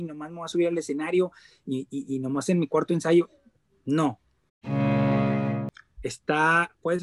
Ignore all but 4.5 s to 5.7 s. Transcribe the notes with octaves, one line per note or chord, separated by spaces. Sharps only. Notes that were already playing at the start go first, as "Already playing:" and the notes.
A#2 C#3 G#3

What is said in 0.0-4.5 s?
y nomás me voy a subir al escenario y, y, nomás en mi cuarto ensayo, no,